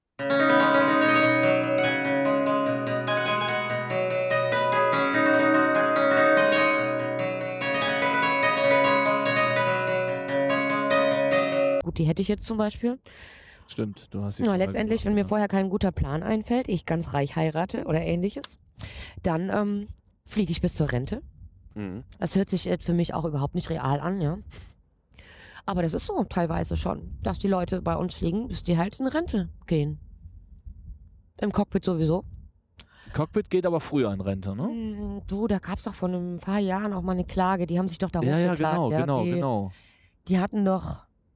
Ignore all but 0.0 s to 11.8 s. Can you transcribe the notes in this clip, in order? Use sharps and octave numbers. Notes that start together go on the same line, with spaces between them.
C#3
C#4
C#3 D#4
B3
G#3 C#4
C#4
G#3
D#4
B2 C#5
D#5
C#5
B2
F#3
F#3
F#5
C#3 G#5
C#3
G#3
G#3
B2
B2
G#3 G#5
F#5
G#3 G#5
G#5
B2 F#5
B2
F#3
F#3
B2 D#5
B2 B4
F#3 G#4
F#3 C#4
B2 D#4
F#4
B2
D#4
G#3 F#4
G#3 G#4
C#3 C#4
F#4
C#3 D#4
G#3 D#5
C#5
G#3 D#5
B2
B2
F#3
F#3
C#3 C#5
D#5
C#3 G#5
F#5
F#3 B4
B4
F#3 C#5
C#3 D#5
C#5
C#3
B4
G#3 C#5
G#3
B2 C#5
D#5
B2
B4
F#3
F#3
C#3
C#3
G#3 C#5
G#3
C#3 D#5
C#3
F#3 D#5
F#3